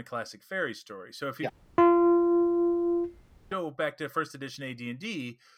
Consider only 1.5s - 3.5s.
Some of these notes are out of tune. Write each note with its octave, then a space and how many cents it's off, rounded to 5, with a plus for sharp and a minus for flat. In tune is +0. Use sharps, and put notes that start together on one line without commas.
F4 -25